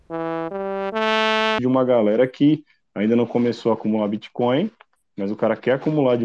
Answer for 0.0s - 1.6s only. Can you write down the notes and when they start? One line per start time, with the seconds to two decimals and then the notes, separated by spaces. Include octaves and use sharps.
0.11 E3
0.51 G3
0.93 A3